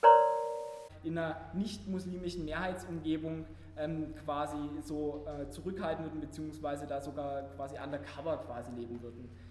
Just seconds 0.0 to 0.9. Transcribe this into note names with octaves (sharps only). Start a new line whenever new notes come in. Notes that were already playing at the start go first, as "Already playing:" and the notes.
A#4 B4 C#5 D5 A#5 C6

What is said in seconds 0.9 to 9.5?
in einer nicht-muslimischen Mehrheitsumgebung ähm, quasi so äh, zurückhalten würden, beziehungsweise da sogar quasi undercover quasi leben würden.